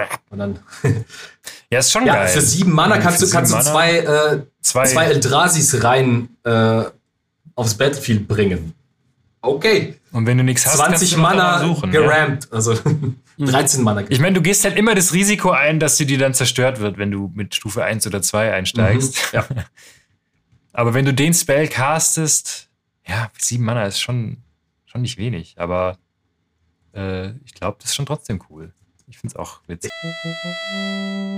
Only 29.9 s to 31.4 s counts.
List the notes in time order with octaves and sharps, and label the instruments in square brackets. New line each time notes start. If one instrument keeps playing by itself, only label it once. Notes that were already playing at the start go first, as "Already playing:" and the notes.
Already playing: [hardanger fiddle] E5
[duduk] E3
E3
F3
G3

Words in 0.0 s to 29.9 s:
Und dann. Ja, ist schon ja, geil. Für sieben Mana kannst du, kannst du zwei, äh, zwei. zwei Eldrasis rein äh, aufs Battlefield bringen. Okay. Und wenn du nichts hast, 20 Mana suchen, gerammt. Ja. Also 13 Mana. Ich meine, du gehst halt immer das Risiko ein, dass sie dir dann zerstört wird, wenn du mit Stufe 1 oder 2 einsteigst. Mhm. Ja. Aber wenn du den Spell castest, ja, sieben Mana ist schon schon nicht wenig, aber äh, ich glaube, das ist schon trotzdem cool. Ich finde es auch witzig.